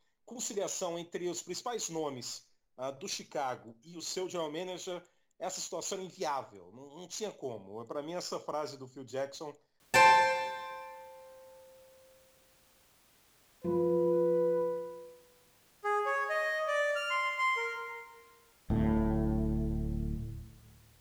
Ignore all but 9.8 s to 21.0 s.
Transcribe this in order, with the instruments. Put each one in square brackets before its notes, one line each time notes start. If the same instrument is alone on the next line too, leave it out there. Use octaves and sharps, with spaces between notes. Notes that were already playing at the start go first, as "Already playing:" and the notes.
[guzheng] C5 G5 A5
[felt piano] F3 [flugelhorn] B4
[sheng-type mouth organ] G#4
C#5
D#5
D5
F6
C6
C6
A#4
[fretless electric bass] D1 A2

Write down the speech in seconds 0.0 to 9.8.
conciliação entre os principais nomes uh, do Chicago e o seu general manager, essa situação era inviável. Não, não tinha como. Para mim, essa frase do Phil Jackson